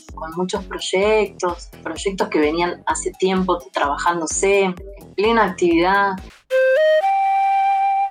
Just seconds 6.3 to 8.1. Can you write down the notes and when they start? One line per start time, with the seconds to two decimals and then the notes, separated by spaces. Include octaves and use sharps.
6.51 C5
6.77 D#5
7.02 G5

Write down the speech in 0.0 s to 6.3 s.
muchos proyectos, proyectos que venían hace tiempo trabajándose, en plena actividad,